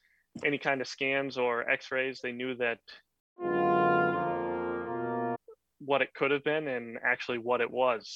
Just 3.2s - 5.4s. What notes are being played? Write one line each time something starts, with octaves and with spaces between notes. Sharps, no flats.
F#2 D3 G#3 B3 F4
F2 F3 A#3
B2 A#3 F4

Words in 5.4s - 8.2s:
what it could have been and actually what it was.